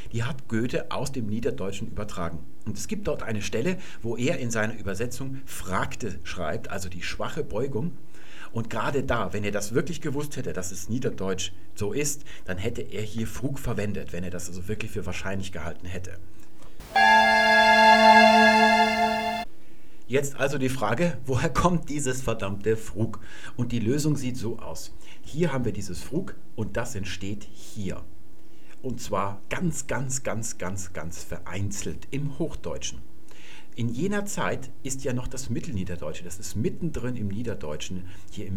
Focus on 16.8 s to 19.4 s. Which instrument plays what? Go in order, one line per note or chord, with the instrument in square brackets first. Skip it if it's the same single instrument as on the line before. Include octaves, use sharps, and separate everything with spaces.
[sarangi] A3 [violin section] F5 A5 [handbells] G5 [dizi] G#6